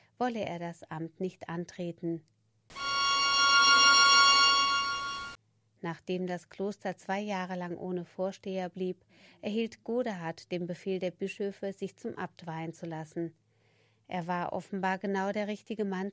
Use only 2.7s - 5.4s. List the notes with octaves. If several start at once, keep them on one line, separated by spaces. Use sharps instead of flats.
C#6 F6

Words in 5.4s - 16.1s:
Nachdem das Kloster zwei Jahre lang ohne Vorsteher blieb, erhielt Godehard den Befehl der Bischöfe, sich zum Abt weihen zu lassen. Er war offenbar genau der richtige Mann